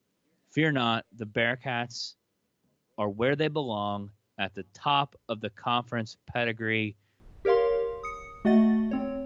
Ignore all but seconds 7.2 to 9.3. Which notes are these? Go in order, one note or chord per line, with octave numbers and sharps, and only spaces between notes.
G4 A#4 C#5 F5 C6
D#6 C#7
A3 F#4 D#5 F#5 A6
C4 C#5